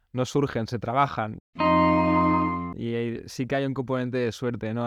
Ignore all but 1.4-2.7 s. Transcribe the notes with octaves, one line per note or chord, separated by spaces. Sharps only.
F2 D#4 C6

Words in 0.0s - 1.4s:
no surgen, se trabajan.